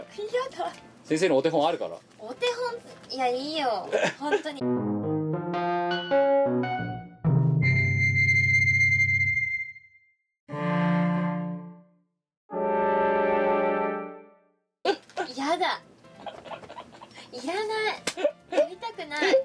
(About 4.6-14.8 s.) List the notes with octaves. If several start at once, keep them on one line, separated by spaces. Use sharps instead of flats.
B2
G#2
D#3
F3
F3
F#6
C#4
B2
F#5
A#1
C3 D#3 E3
D2 G2 C3 C7
D3 F3
F#3 G#3 D4 G4 A4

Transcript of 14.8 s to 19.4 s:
やだ。いらない。やりたくない。